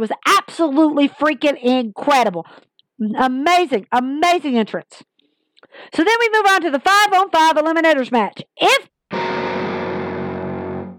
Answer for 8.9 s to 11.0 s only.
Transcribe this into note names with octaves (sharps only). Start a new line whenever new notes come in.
F#2 A#3 F#4 G#4 C5 A#5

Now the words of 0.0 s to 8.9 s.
was absolutely freaking incredible. Amazing, amazing entrance. So then we move on to the 5 on 5 Eliminators match. If